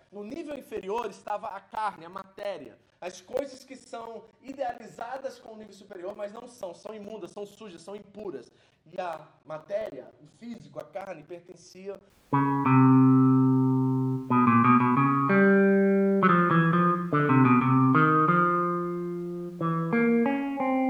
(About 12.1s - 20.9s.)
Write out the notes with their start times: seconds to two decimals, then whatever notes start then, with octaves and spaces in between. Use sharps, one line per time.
12.33 C#3
12.66 C3
14.30 B2
14.47 A#2
14.64 B2
14.80 B2
14.97 C#3
15.29 G3
16.23 F#3
16.29 F3
16.51 E3
16.73 F3
17.13 D3
17.29 C3
17.45 B2
17.61 C3
17.95 D#3
18.28 F3
19.61 E3
19.93 A#3
20.26 C#4
20.60 C4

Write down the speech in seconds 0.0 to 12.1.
No nível inferior estava a carne, a matéria, as coisas que são idealizadas com o nível superior, mas não são, são imundas, são sujas, são impuras. E a matéria, o físico, a carne, pertencia